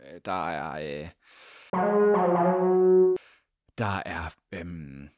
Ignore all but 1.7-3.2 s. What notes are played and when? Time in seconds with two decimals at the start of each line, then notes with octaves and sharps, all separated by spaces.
1.73 F#3
1.83 G#3
2.14 F#3
2.24 F3
2.35 F3
2.45 F#3